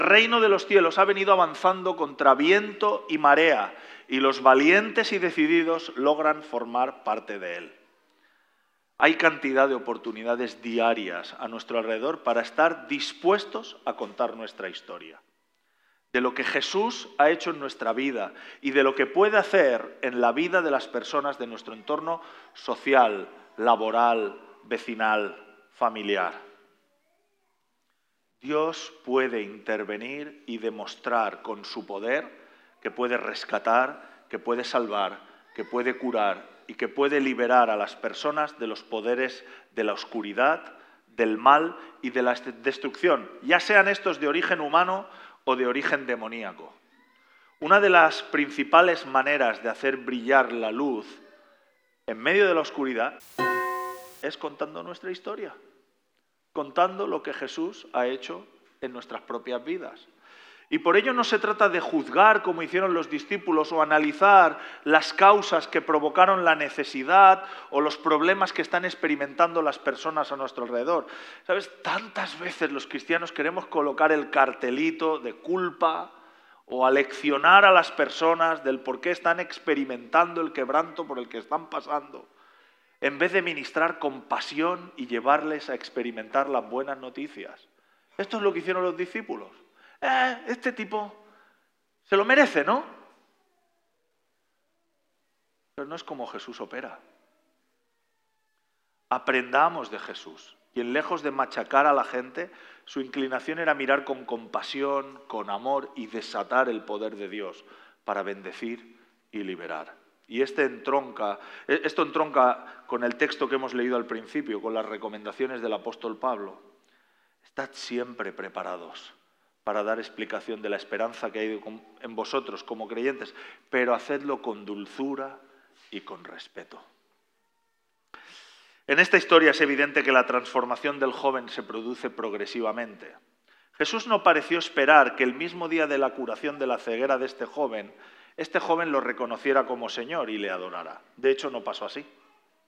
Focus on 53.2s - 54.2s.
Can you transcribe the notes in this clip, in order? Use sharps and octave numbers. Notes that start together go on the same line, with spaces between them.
F#4 C5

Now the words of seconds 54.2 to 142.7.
es contando nuestra historia, contando lo que Jesús ha hecho en nuestras propias vidas. Y por ello no se trata de juzgar como hicieron los discípulos o analizar las causas que provocaron la necesidad o los problemas que están experimentando las personas a nuestro alrededor. ¿Sabes? Tantas veces los cristianos queremos colocar el cartelito de culpa o aleccionar a las personas del por qué están experimentando el quebranto por el que están pasando, en vez de ministrar compasión y llevarles a experimentar las buenas noticias. Esto es lo que hicieron los discípulos. Eh, este tipo se lo merece, ¿no? Pero no es como Jesús opera. Aprendamos de Jesús. Y en lejos de machacar a la gente, su inclinación era mirar con compasión, con amor y desatar el poder de Dios para bendecir y liberar. Y este entronca, e, esto entronca con el texto que hemos leído al principio, con las recomendaciones del apóstol Pablo. Estad siempre preparados para dar explicación de la esperanza que hay en vosotros como creyentes, pero hacedlo con dulzura y con respeto. En esta historia es evidente que la transformación del joven se produce progresivamente. Jesús no pareció esperar que el mismo día de la curación de la ceguera de este joven, este joven lo reconociera como Señor y le adorara. De hecho, no pasó así.